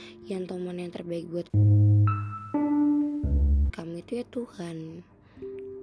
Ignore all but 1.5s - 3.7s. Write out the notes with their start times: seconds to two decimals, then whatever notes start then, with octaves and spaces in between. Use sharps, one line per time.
1.54 G#2
2.07 E6
2.54 D4
3.24 C#2